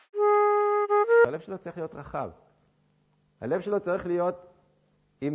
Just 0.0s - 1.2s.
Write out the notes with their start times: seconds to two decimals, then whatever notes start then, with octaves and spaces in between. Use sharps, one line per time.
0.15 G#4
0.89 G#4
1.07 A#4